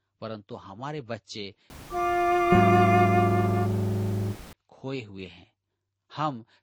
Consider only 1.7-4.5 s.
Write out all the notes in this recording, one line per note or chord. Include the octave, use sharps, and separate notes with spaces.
F4 D6
G#2 F#3